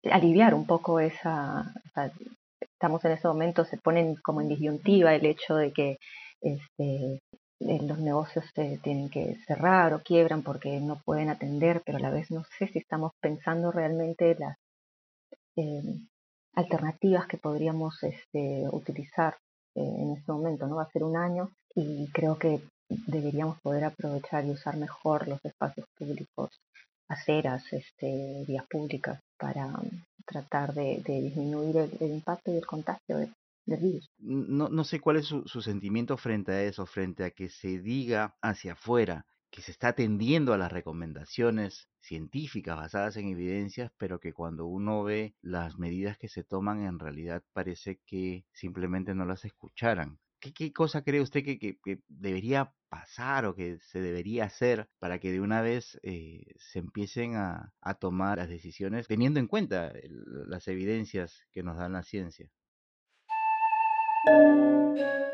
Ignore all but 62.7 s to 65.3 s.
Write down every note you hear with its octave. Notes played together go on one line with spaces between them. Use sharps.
A5
C3 C4 D4 D#5
C#4 C#5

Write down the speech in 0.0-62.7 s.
aliviar un poco esa, estamos en ese momento, se ponen como en disyuntiva el hecho de que este, eh, los negocios se tienen que cerrar o quiebran porque no pueden atender, pero a la vez no sé si estamos pensando realmente las alternativas que podríamos este, utilizar eh, en este momento, ¿no? Va a ser un año y creo que deberíamos poder aprovechar y usar mejor los espacios públicos, aceras, este, vías públicas para um, tratar de, disminuir el, impacto y el contagio No, no sé cuál es su, su sentimiento frente a eso, frente a que se diga hacia afuera que se está atendiendo a las recomendaciones científicas basadas en evidencias, pero que cuando uno ve las medidas que se toman en realidad parece que simplemente no las escucharan. ¿Qué, cosa cree usted que, debería pasar o que se debería hacer para que de una vez eh, se empiecen a, tomar las decisiones teniendo en cuenta las evidencias que nos dan la ciencia?